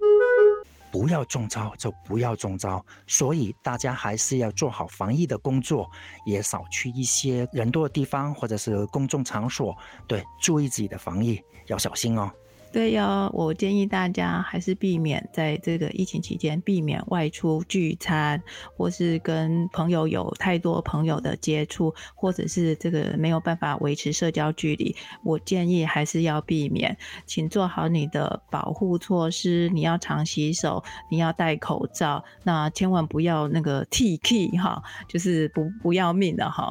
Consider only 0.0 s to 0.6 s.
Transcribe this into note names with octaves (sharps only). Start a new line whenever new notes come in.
G#4
B4
G#4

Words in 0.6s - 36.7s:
不要中招就不要中招，所以大家还是要做好防疫的工作，也少去一些人多的地方或者是公众场所，对，注意自己的防疫，要小心哦。对呀，我建议大家还是避免在这个疫情期间避免外出聚餐，或是跟朋友有太多朋友的接触，或者是这个没有办法维持社交距离。我建议还是要避免，请做好你的保护措施，你要常洗手，你要戴口罩，那千万不要那个 T K 哈，就是不不要命的哈。